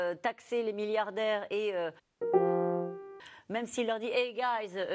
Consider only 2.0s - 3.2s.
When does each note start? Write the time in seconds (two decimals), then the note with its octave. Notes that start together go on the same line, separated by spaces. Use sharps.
2.21 A#4
2.33 F3 G4